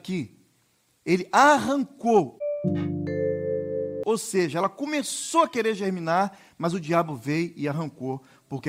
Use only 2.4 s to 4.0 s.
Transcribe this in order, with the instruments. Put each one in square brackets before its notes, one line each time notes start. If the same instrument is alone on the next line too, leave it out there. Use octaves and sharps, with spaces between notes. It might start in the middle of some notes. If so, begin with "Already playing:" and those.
Already playing: [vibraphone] D5
[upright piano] G2 D3 F3
[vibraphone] A4 C5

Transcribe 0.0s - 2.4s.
aqui. Ele arrancou,